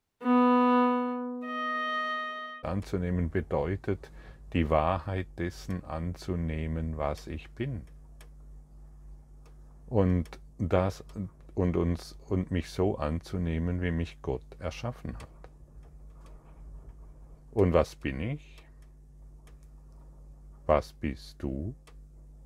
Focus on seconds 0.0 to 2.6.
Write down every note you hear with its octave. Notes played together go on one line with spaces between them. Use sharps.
B3
D#5